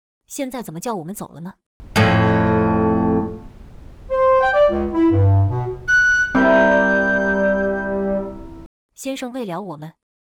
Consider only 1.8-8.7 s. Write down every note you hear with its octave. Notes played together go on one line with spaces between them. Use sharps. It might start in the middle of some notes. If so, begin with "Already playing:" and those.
F2 A2
C5
G5
D5
C#2
E4
G2
B2
F#6
G3 C4 E4 A#4 G6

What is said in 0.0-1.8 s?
现在怎么叫我们走了呢？